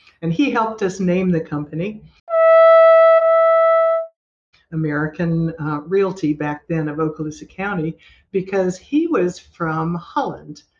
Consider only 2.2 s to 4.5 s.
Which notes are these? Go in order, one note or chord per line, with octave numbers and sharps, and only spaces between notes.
E5
E5